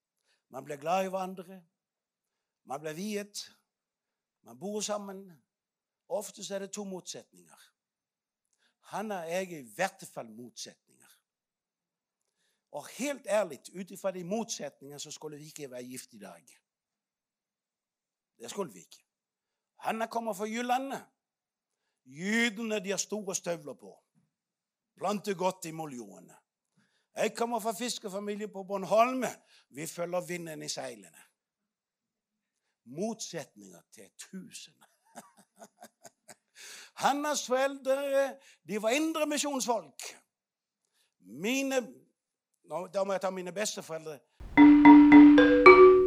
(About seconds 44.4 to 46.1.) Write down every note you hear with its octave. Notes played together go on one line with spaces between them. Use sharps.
D4
D4
D4
B4
F#4